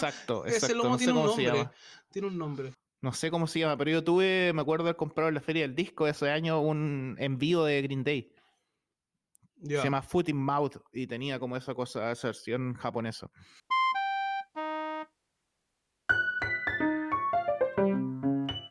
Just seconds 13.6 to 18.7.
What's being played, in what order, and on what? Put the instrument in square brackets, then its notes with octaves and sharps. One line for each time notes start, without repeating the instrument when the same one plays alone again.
[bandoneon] C6
G5
D#4
[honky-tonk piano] F#6
B6
A6
D#4
C#6
F5
D5
C5
G3
C3
C#3
F#7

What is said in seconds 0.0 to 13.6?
Exacto, exacto. Ese lomo tiene un nombre. Tiene un nombre. No sé cómo se llama, pero yo tuve, me acuerdo haber comprado en la feria del disco ese año un envío de Green Day. Se llama Foot in Mouth y tenía como esa cosa, esa versión japonesa.